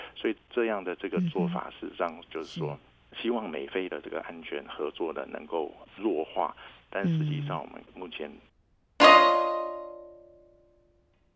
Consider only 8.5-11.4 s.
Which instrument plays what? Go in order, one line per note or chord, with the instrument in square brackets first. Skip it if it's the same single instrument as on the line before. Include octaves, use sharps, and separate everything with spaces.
[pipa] D4 F4 C#5 D#5